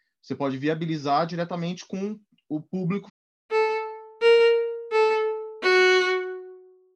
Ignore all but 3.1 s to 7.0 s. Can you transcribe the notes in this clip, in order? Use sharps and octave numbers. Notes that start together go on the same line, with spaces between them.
A4
A#4
A4
F#4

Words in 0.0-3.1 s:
você pode viabilizar diretamente com o público